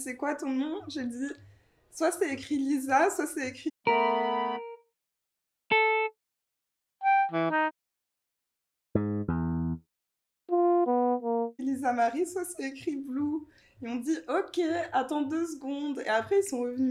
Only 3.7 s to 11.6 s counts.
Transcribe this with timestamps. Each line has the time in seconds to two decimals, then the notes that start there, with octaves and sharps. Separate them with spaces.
3.87 A3 B3 A#4 B5
5.72 A4
7.04 G5
7.31 E3
7.50 D#4
8.95 G#2
9.29 E2
10.50 F4
10.86 B3
11.23 A#3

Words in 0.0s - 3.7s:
c'est quoi ton nom? J'ai dit soit c'est écrit Lisa, soit c'est écrit